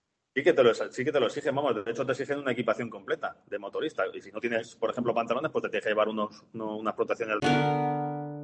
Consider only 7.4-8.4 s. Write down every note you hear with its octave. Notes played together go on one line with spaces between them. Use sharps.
D3 B3 A#4